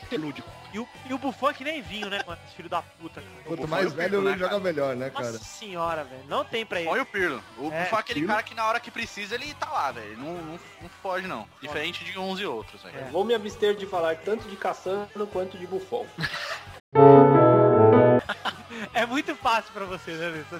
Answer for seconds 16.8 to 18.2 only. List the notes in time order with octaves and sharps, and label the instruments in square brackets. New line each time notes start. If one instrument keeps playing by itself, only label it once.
[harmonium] C#3 [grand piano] A4
[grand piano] B3
[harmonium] C#3
[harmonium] B2 [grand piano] E4
[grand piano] G#3
[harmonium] A2 [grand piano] A4
[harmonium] B2 [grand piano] B3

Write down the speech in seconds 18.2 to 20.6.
É muito fácil pra você, né?